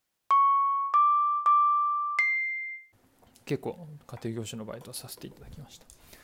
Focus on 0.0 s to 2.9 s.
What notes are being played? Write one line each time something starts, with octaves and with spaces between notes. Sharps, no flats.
C#6
D6
D6
C7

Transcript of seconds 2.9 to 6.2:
結構家庭業種のバイトはさせていただきました。